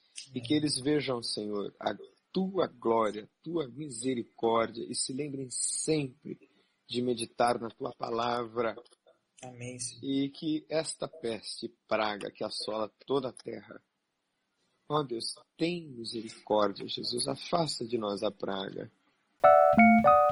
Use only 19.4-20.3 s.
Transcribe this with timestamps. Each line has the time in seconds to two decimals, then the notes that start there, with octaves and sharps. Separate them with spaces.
19.44 D5 E5 F#5 E6
19.77 A3 F5 C#7
20.04 D5 F#5 D#6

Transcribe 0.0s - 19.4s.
E que eles vejam, Senhor, a tua glória, a tua misericórdia e se lembrem sempre de meditar na tua palavra. Amém. E que esta peste praga que assola toda a terra Ó oh Deus, tem misericórdia, Jesus. Afasta de nós a praga.